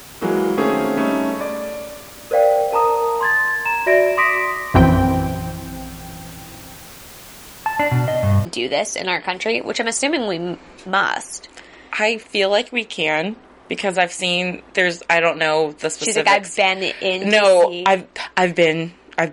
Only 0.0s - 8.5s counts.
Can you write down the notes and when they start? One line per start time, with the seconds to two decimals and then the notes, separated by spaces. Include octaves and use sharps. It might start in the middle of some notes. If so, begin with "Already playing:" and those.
0.21 E3 F#3 G#3 A#3 F#4
0.57 D#3 A3 A#3 C4 C#4 G#4
0.96 G3 A3 C#4 D#4
1.41 D5
2.31 A#4 C5 D5 F5 G5
2.72 A#4 A5 A#5 D#6
3.21 C6 G#6 A6
3.65 A#5 E7
3.86 F#4 D5 E5 A#6 D7
4.17 C6 D6 D#6 A#6 B6 D7
4.74 A#1 F#2 E3 C4 G5
7.66 A5
7.79 D4
7.91 B2
8.08 D#5
8.23 G2